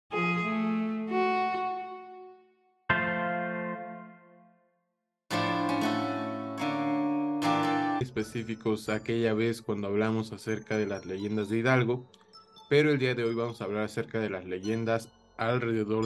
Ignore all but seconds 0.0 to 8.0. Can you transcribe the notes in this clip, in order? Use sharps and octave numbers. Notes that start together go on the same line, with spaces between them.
F3 G#4
A3
F#4
F3 A3 F4 C5
A2 F3 A3 D4 C5
C#4
A3 F#4 A4
D3 A#3 C#5
A#2 E3 A#3 D4 G4
A4 D5